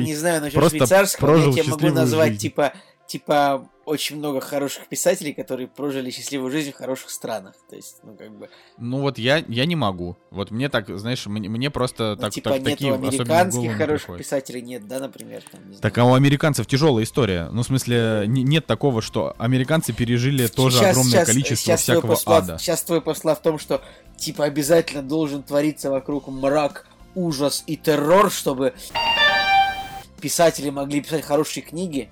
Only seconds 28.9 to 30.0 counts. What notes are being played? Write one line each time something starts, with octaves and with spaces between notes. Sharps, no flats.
A#5
A#5
D5
G5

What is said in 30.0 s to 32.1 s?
писатели могли писать хорошие книги.